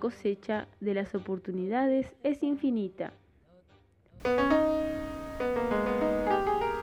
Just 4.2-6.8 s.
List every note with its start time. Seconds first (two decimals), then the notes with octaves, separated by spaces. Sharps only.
4.25 B3
4.38 C#4
4.50 D#4
5.40 B3
5.56 A#3
5.71 G#3
5.86 B3
6.01 D#4
6.27 G#4
6.30 G4
6.47 G#4
6.61 A#4